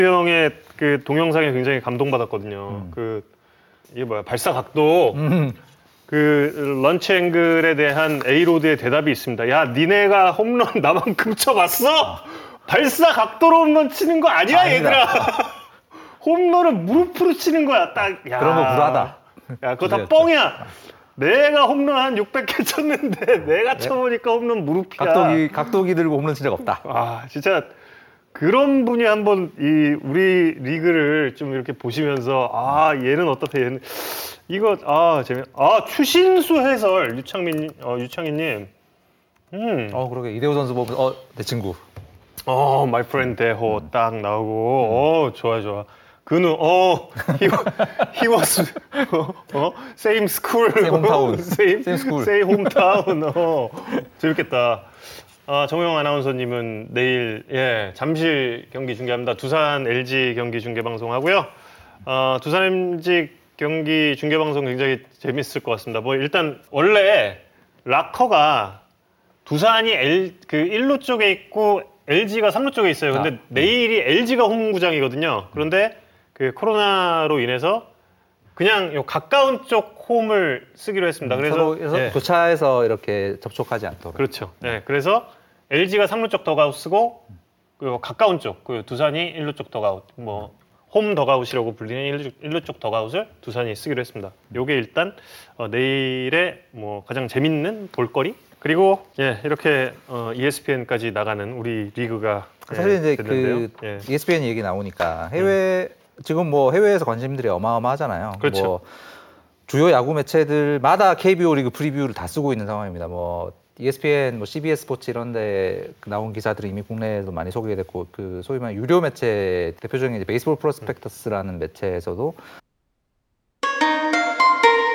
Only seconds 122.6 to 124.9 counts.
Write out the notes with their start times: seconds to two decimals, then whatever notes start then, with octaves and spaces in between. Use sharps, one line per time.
123.63 C#5
123.81 D#4
124.13 F5
124.40 C6
124.63 A#4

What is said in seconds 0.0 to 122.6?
형의 그 동영상에 굉장히 감동받았거든요. 음. 그 이게 뭐야 발사 각도 음. 그 launch angle에 대한 에이 로드의 대답이 있습니다. 야 니네가 홈런 나만큼 쳐봤어? 발사 각도로 홈런 치는 거 아니야 아니다. 얘들아. 홈런은 무릎으로 치는 거야 딱. 야. 그런 거 불하다. 야 그거 다. 뻥이야. 내가 홈런 한 600개 쳤는데 내가 쳐보니까 홈런 무릎이야. 각도기 각도기 들고 홈런 친적 없다. 아 진짜 그런 분이 한번 이 우리 리그를 좀 이렇게 보시면서 아 얘는 어떻대 얘는 이거 아 재미 아 추신수 해설 유창민 어 유창희님 음 어 그러게 이대호 선수 보면 어내 친구. 어, my friend 대호 딱 나오고, 어, 좋아, 좋아. 그는, 어, he, he was, 어, 어, same school. Same hometown. same, Same school. same hometown. 어, 재밌겠다. 아, 정우영 아나운서님은 내일, 예, 잠실 경기 중계합니다. 두산 LG 경기 중계 방송 하고요. 어, 두산 LG 경기 중계 방송 굉장히 재밌을 것 같습니다. 뭐, 일단, 원래 락커가 두산이 L, 그 1루 쪽에 있고 LG가 3루 쪽에 있어요. 근데 아, 내일이 LG가 홈구장이거든요. 그런데 그 코로나로 인해서 그냥 요 가까운 쪽 홈을 쓰기로 했습니다. 그래서 서로에서 예, 교차해서 이렇게 접촉하지 않도록. 그렇죠. 네, 그래서 LG가 3루 쪽 더가웃 쓰고 그 가까운 쪽, 그 두산이 1루 쪽 더그아웃, 뭐 홈 더그아웃이라고 불리는 1루, 1루 쪽 더그아웃을 두산이 쓰기로 했습니다. 요게 일단 어, 내일의 뭐 가장 재밌는 볼거리 그리고 예 이렇게 어, ESPN까지 나가는 우리 리그가 예, 사실 이제 됐는데요. 그 예. ESPN 얘기 나오니까 해외 지금 뭐 해외에서 관심들이 어마어마하잖아요. 그렇죠. 뭐 주요 야구 매체들마다 KBO 리그 프리뷰를 다 쓰고 있는 상황입니다. 뭐 ESPN, 뭐 CBS 스포츠 이런데 나온 기사들이 이미 국내에도 많이 소개됐고 그 소위 말하는 유료 매체 대표적인 이제 베이스볼 프로스펙터스라는 매체에서도